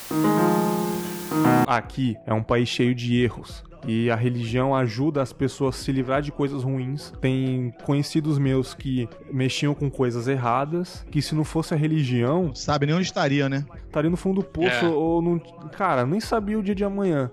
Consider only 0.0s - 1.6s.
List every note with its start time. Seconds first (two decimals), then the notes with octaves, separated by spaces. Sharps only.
0.11 D#3
0.24 G#3
0.37 F3
1.31 D#3
1.45 B2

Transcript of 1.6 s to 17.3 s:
Aqui é um país cheio de erros. E a religião ajuda as pessoas a se livrar de coisas ruins. Tem conhecidos meus que mexiam com coisas erradas, que se não fosse a religião. Sabe nem onde estaria, né? Estaria no fundo do poço é. ou não. Cara, nem sabia o dia de amanhã.